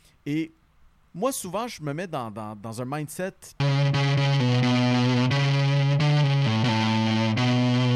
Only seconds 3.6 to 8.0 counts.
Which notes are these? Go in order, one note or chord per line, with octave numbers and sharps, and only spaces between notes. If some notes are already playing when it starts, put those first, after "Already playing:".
Already playing: C#3
C#3
C#3
B2
B2
C#3
D3
C#3
A2
B2
A2
B2